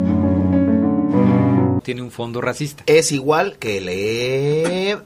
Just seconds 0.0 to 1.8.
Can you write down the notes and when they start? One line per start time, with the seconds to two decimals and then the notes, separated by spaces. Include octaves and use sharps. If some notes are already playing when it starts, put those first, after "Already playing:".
Already playing: F#2 A2 C#4
0.08 D3
0.23 C#4
0.38 C#4
0.53 C#4
0.68 A3
0.82 D3
0.98 D3
1.12 G2 B2 B3
1.28 C#3
1.43 C#3
1.58 F#3